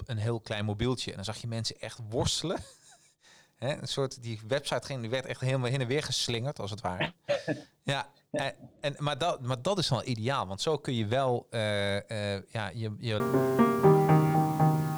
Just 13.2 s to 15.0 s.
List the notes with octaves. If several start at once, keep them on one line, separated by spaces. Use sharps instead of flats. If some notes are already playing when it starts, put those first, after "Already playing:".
Already playing: C3 A#3
C3
A#3
D#3 G3 G4
D#3
D#3
D#3